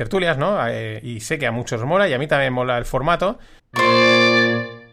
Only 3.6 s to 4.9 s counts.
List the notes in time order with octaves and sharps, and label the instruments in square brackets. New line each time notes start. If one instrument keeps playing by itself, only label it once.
[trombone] A#2 [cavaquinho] C5 C#6 [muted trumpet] D5